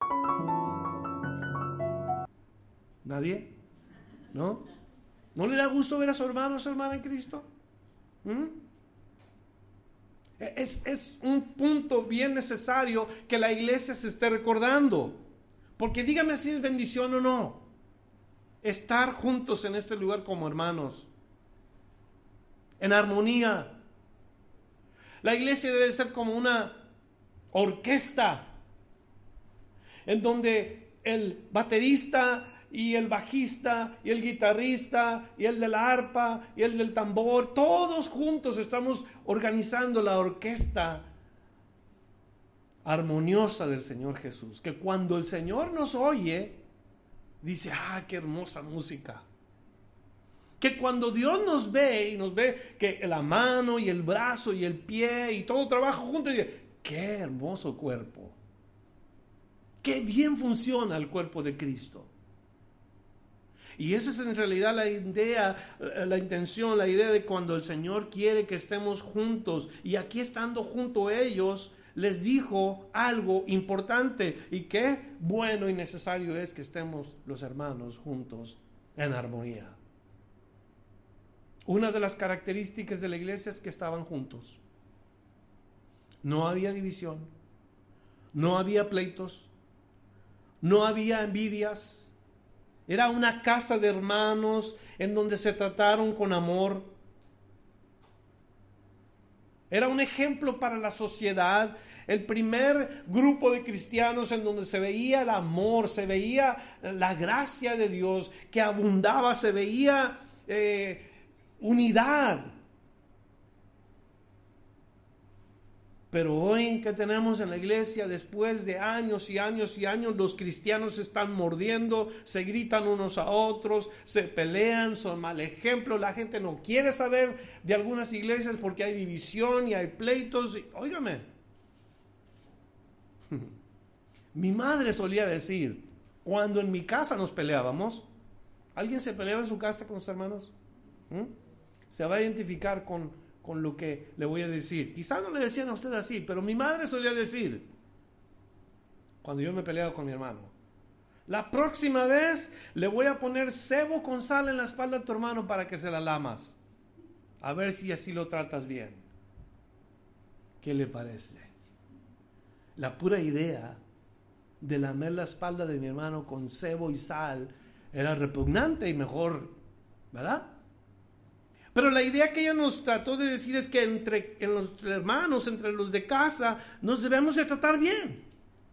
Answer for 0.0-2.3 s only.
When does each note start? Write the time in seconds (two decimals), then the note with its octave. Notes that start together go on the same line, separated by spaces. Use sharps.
0.01 C#6
0.10 C#4 B5
0.24 E6
0.29 C#6
0.38 E3
0.48 A5
0.67 F#2
0.85 C#6
0.94 C#4
1.04 E6
1.23 F#1 F#6
1.42 F#6
1.51 F#1 C#6
1.61 E6
1.79 F#2 E5
2.08 F#5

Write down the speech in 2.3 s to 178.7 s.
¿Nadie? ¿No? ¿No le da gusto ver a su hermano a su hermana en Cristo? ¿Mm? Es, es un punto bien necesario que la iglesia se esté recordando. Porque dígame si es bendición o no. Estar juntos en este lugar como hermanos. En armonía. La iglesia debe ser como una orquesta. En donde el baterista y el bajista y el guitarrista y el de la arpa y el del tambor, todos juntos estamos organizando la orquesta armoniosa del Señor Jesús, que cuando el Señor nos oye, dice, ah, qué hermosa música. Que cuando Dios nos ve y nos ve que la mano y el brazo y el pie y todo trabaja juntos, dice, qué hermoso cuerpo. Qué bien funciona el cuerpo de Cristo. Y esa es en realidad la idea, eh, la intención, la idea de cuando el Señor quiere que estemos juntos. Y aquí estando junto a ellos, les dijo algo importante y que bueno y necesario es que estemos los hermanos juntos en armonía. Una de las características de la iglesia es que estaban juntos. No había división, no había pleitos, no había envidias, era una casa de hermanos en donde se trataron con amor. Era un ejemplo para la sociedad, el primer grupo de cristianos en donde se veía el amor, se veía la gracia de Dios que abundaba, se veía eh, unidad. Pero hoy que tenemos en la iglesia, después de años y años y años, los cristianos se están mordiendo, se gritan unos a otros, se pelean, son mal ejemplo. La gente no quiere saber de algunas iglesias porque hay división y hay pleitos. óigame, mi madre solía decir, cuando en mi casa nos peleábamos, ¿alguien se peleaba en su casa con sus hermanos? ¿Mm? Se va a identificar con con lo que le voy a decir. Quizás no le decían a usted así, pero mi madre solía decir, cuando yo me peleaba con mi hermano, la próxima vez le voy a poner cebo con sal en la espalda a tu hermano para que se la lamas. A ver si así lo tratas bien. ¿Qué le parece? La pura idea de lamer la espalda de mi hermano con cebo y sal era repugnante y mejor, ¿verdad? Pero la idea que ella nos trató de decir es que entre los hermanos, entre los de casa, nos debemos de tratar bien.